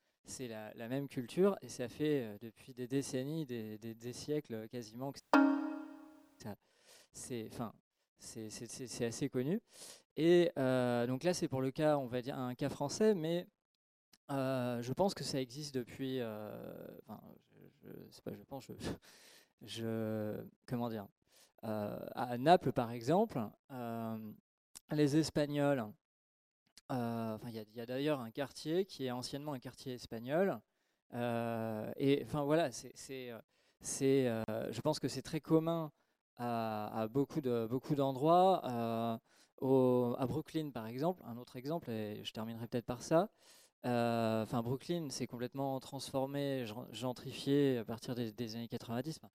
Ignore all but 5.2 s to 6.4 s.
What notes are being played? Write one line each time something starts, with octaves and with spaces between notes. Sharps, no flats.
C#4 D#4